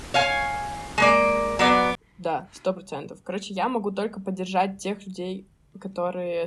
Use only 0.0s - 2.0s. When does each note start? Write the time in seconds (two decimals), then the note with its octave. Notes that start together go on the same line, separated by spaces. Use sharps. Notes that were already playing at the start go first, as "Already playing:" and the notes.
0.14 C#5 F5 G#5
0.98 G#3 A#3 D5
1.59 F#3 B3 D5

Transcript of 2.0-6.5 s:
Да, сто процентов. Короче, я могу только поддержать тех людей, которые